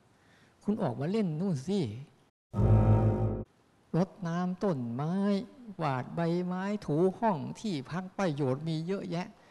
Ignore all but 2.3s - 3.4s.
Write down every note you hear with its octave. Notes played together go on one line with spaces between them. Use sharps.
G#1 A2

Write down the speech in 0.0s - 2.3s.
คุณออกมาเล่นนู่นสิ